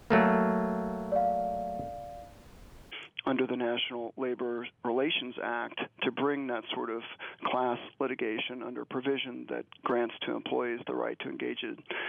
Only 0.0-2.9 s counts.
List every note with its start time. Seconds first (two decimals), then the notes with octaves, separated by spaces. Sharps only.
0.10 F#3 A3 A#3
1.12 D5 F5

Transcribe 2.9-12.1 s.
under the National Labor Relations Act to bring that sort of class litigation under provision that grants to employees the right to engage in,